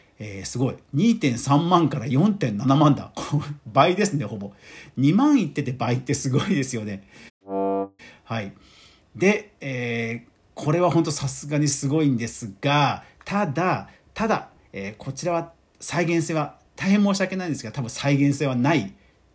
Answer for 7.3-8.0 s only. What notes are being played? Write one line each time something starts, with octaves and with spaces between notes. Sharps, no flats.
G2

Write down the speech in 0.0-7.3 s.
えー、すごい。2.3万から4.7万だ。倍ですね、ほぼ。2万いってて倍ってすごいですよね。